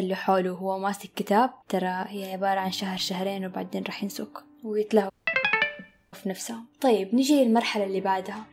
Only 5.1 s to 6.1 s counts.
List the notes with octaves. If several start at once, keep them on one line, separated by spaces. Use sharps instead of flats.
E5
C5
G#5
A4
D5